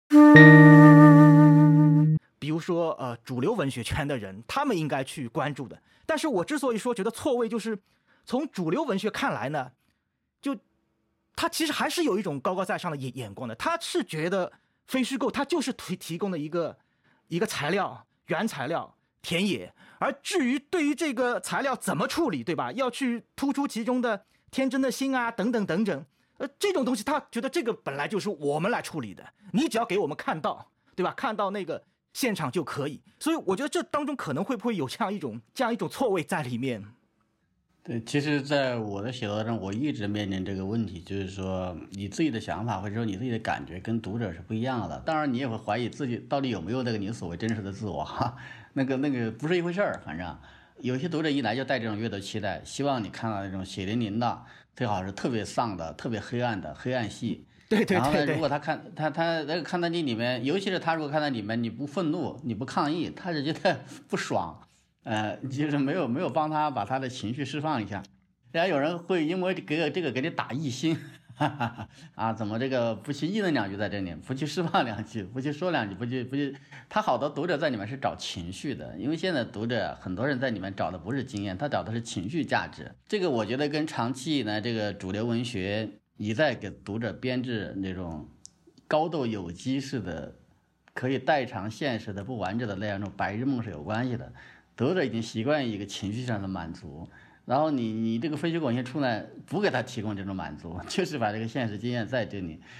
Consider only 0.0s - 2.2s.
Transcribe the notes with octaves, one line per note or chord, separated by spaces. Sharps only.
D4
D#3 A#6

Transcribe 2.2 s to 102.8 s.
比如说呃主流文学圈的人，他们应该去关注的。但是我之所以说觉得错位，就是从主流文学看来呢。就，他其实还是有一种高高在上的眼眼光的。他是觉得非虚构，它就是提提供的一个一个材料，原材料田野。而至于对于这个材料怎么处理，对吧？要去突出其中的天真的心啊，等等等等。呃，这种东西，他觉得这个本来就是我们来处理的。你只要给我们看到，对吧？看到那个现场就可以。所以我觉得这当中可能会不会有这样一种这样一种错位在里面。对，其实，在我的写作中，我一直面临这个问题，就是说，你自己的想法或者说你自己的感觉跟读者是不一样的。当然，你也会怀疑自己到底有没有那个你所谓真实的自我，哈，那个那个不是一回事儿。反正有些读者一来就带这种阅读期待，希望你看到那种血淋淋的，最好是特别丧的、特别黑暗的黑暗系。对对对然后呢，如果他看他他那个看到你里面，尤其是他如果看到里面你不愤怒，你不抗议，他是觉得 不爽，呃，就是没有没有帮他把他的情绪释放一下。然后有人会因为给这个给你打一星，哈哈哈啊，怎么这个不去议论两句在这里，不去释放两句，不去说两句，不去不去，他好多读者在里面是找情绪的，因为现在读者很多人在里面找的不是经验，他找的是情绪价值。这个我觉得跟长期以来这个主流文学一再给读者编制那种高度有机式的，可以代偿现实的不完整的那样一种白日梦是有关系的。读者已经习惯于一个情绪上的满足。然后你你这个非虚构文学出来不给他提供这种满足， 就是把这个现实经验在这里，